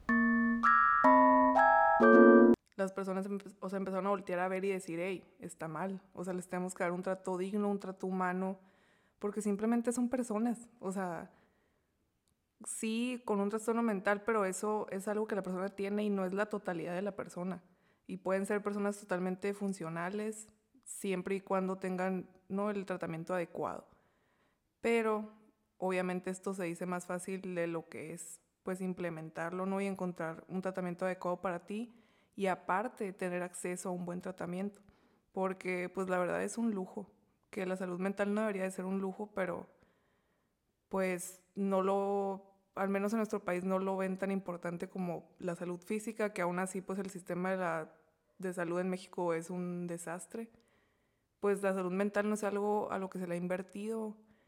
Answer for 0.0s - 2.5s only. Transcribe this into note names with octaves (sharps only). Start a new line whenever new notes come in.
A#3 C#6 A6
D6 E6 F6 G#6 A#6
C4 D#5 A5 B5 C#6 A#6
E5 G5 G#5 A#5 E6 G#6
A#3 F4 A4 C#5 D6 G6
A#3 B3 C#4 D#4 F4 A#4